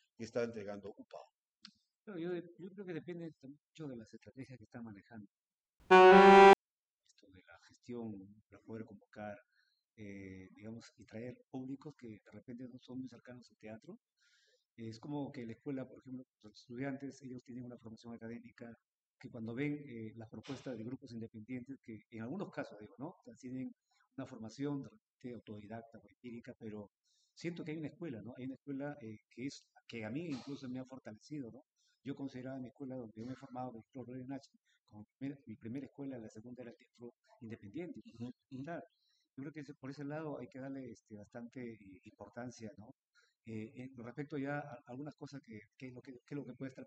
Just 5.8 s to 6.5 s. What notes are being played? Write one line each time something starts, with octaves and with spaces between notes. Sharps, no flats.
F#3
G3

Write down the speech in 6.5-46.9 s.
esto de la gestión para poder convocar, eh, digamos, y traer públicos que de repente no son muy cercanos al teatro. Es como que la escuela, por ejemplo, los estudiantes, ellos tienen una formación académica que cuando ven eh, las propuestas de grupos independientes, que en algunos casos, digo, ¿no? Tienen una formación de repente autodidacta o empírica, pero siento que hay una escuela, ¿no? Hay una escuela eh, que es, que a mí incluso me ha fortalecido, ¿no? Yo consideraba mi escuela donde yo me he formado, de Flor Nacho, como primer- mi primera escuela, la segunda era el teatro independiente. Claro, yo creo que por ese lado hay que darle este, bastante importancia, ¿no? Eh, respecto ya a algunas cosas que, que es lo que, lo que puede estar